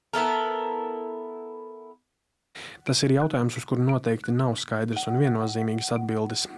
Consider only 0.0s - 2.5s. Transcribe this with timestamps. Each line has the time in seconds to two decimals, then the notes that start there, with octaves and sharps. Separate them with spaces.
0.13 B3 E4 A4 A#4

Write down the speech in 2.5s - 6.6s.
Tas ir jautājums, uz kuru noteikti nav skaidrs un viennozīmīgas atbildes.